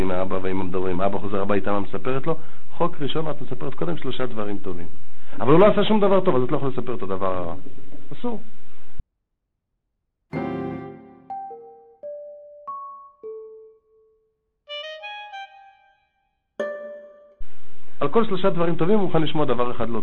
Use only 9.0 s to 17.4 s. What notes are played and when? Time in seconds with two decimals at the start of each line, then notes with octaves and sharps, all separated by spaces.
10.33 D#2 A2 F#3 C4 F4 G4 C7
11.30 G5
11.50 A#4
12.03 D5
12.67 C#6
13.23 A4
14.69 D5
14.83 D#5
15.02 G#5
15.33 G5
16.59 D5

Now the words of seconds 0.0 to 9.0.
אם האבא והאמא מדברים, אבא חוזר הביתה, מה מספרת לו? חוק ראשון, את מספרת קודם שלושה דברים טובים. אבל הוא לא עשה שום דבר טוב, אז את לא יכולה לספר את הדבר הרע. אסור.